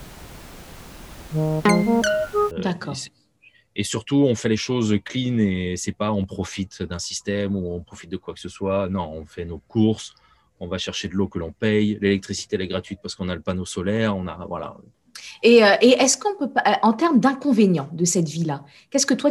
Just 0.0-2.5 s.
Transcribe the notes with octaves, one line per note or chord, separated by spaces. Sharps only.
D#3
F3 G#3 C7
A#3
D#5 F6 F#6
G#4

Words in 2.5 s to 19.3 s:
D'accord. Et, surtout, on fait les choses clean et c'est pas on profite d'un système ou on profite de quoi que ce soit. Non, on fait nos courses, on va chercher de l'eau que l'on paye. L'électricité, elle est gratuite parce qu'on a le panneau solaire. On a, voilà. Euh, et, est-ce qu'on peut, euh, en termes d'inconvénients de cette vie-là, qu'est-ce que toi